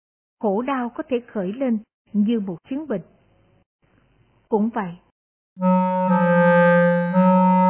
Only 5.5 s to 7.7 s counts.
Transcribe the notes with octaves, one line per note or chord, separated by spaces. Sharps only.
F#3
F3
F#3